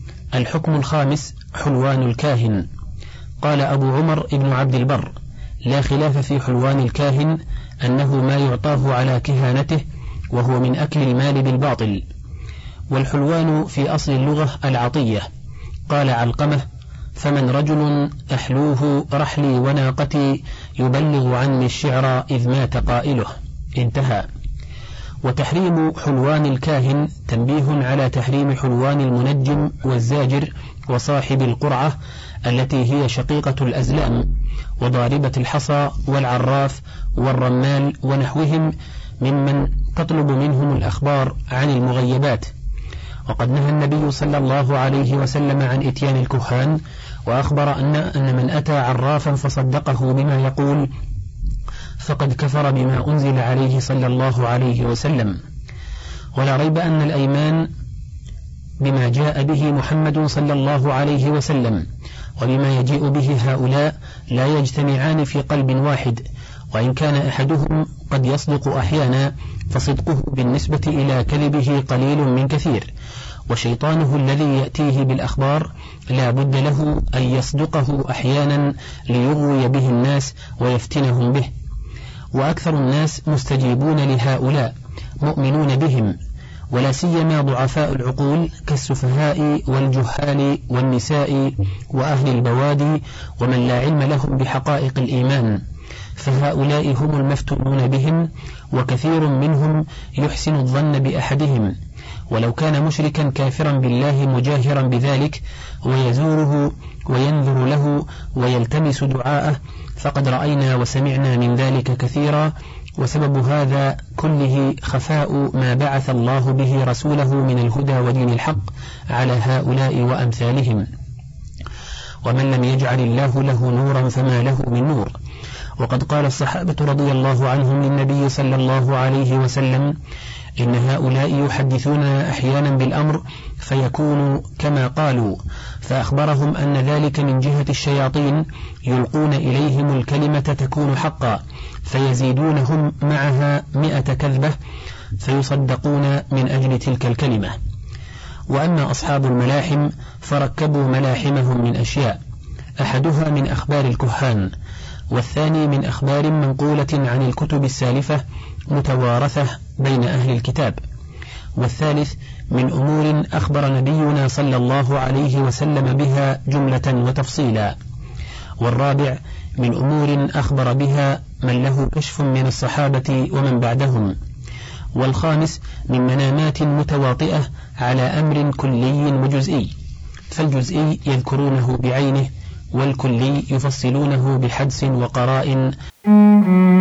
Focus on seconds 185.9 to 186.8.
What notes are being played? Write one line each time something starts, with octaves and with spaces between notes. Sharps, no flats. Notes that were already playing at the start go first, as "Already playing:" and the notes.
G#3
F#3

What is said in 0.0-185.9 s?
الحكم الخامس حلوان الكاهن. قال أبو عمر ابن عبد البر لا خلاف في حلوان الكاهن أنه ما يعطاه على كهانته وهو من أكل المال بالباطل. والحلوان في أصل اللغة العطية. قال علقمة فمن رجل أحلوه رحلي وناقتي يبلغ عني الشعر إذ مات قائله. انتهى. وتحريم حلوان الكاهن تنبيه على تحريم حلوان المنجم والزاجر وصاحب القرعة التي هي شقيقة الأزلام وضاربة الحصى والعراف والرمال ونحوهم ممن تطلب منهم الأخبار عن المغيبات. وقد نهى النبي صلى الله عليه وسلم عن إتيان الكهان وأخبر أن أن من أتى عرافا فصدقه بما يقول فقد كفر بما أنزل عليه صلى الله عليه وسلم. ولا ريب أن الأيمان بما جاء به محمد صلى الله عليه وسلم وبما يجيء به هؤلاء لا يجتمعان في قلب واحد وإن كان أحدهم قد يصدق أحيانا فصدقه بالنسبة إلى كذبه قليل من كثير وشيطانه الذي يأتيه بالأخبار لا بد له أن يصدقه أحيانا ليغوي به الناس ويفتنهم به. وأكثر الناس مستجيبون لهؤلاء مؤمنون بهم ولا سيما ضعفاء العقول كالسفهاء والجهال والنساء وأهل البوادي ومن لا علم لهم بحقائق الإيمان. فهؤلاء هم المفتونون بهم وكثير منهم يحسن الظن بأحدهم. ولو كان مشركا كافرا بالله مجاهرا بذلك ويزوره وينذر له ويلتمس دعاءه. فقد رأينا وسمعنا من ذلك كثيرا. وسبب هذا كله خفاء ما بعث الله به رسوله من الهدى ودين الحق على هؤلاء وأمثالهم. ومن لم يجعل الله له نورا فما له من نور. وقد قال الصحابة رضي الله عنهم للنبي صلى الله عليه وسلم إن هؤلاء يحدثون أحيانا بالأمر فيكون كما قالوا. فأخبرهم أن ذلك من جهة الشياطين يلقون إليهم الكلمة تكون حقا فيزيدونهم معها مئة كذبة فيصدقون من أجل تلك الكلمة. وأما أصحاب الملاحم فركبوا ملاحمهم من أشياء أحدها من أخبار الكهان والثاني من أخبار منقولة عن الكتب السالفة متوارثة بين أهل الكتاب والثالث من أمور أخبر نبينا صلى الله عليه وسلم بها جملة وتفصيلا. والرابع من أمور أخبر بها من له كشف من الصحابة ومن بعدهم. والخامس من منامات متواطئة على أمر كلي وجزئي. فالجزئي يذكرونه بعينه والكلي يفصلونه بحدس وقراء